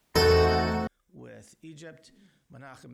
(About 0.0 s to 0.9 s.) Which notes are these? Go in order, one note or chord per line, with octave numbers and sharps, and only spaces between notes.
E2 A3 C4 D#4 F#4 A4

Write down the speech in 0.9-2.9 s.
with Egypt, Menachem